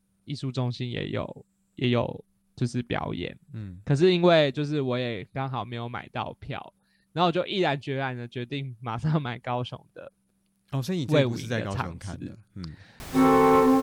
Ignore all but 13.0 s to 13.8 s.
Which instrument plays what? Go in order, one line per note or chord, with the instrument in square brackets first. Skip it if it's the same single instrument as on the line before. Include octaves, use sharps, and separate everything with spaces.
[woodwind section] D#3 F#4 A4 [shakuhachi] C4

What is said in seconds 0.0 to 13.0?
艺术中心也有也有就是表演，嗯。可是因为就是我也刚好没有买到票，然后我就毅然决然的决定马上买高雄的，哦，所以你这魏武营不是在高雄看的，嗯